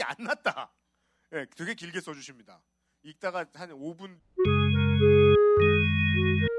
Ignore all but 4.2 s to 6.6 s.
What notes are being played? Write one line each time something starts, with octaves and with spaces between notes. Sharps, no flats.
F#4
F#2 C#3 G#3 G#4
A#4
G#4
F#2 D#3 G#3
F#4
A#4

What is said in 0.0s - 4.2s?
안 났다. 예, 되게 길게 써주십니다. 읽다가 한 5분